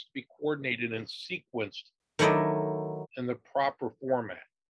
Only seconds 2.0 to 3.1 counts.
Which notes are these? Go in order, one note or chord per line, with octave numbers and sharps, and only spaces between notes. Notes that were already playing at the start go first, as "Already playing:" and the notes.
D#3 F#3 A3 E4 D5 D#5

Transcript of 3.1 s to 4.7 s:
in the proper format,